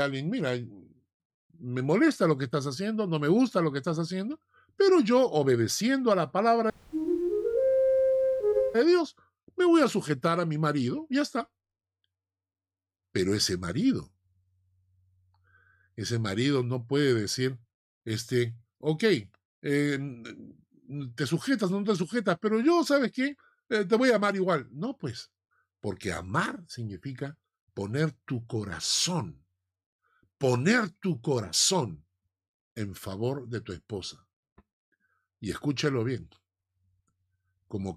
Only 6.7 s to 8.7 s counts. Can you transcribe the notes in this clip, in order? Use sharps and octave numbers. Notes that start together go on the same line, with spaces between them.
D#4
F4
F4
G#4
A#4
C5
G#4
C5